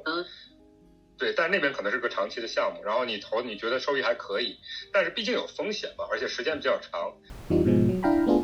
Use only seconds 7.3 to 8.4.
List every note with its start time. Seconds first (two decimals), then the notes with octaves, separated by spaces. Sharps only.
7.50 F2 E3 F3 G3 D#4 F4
7.65 G#2 B2 F3 G#3
7.89 F#3
8.03 D4 E4 F5 G5 A#5 B5
8.27 A3 B3 D4 F4 G#4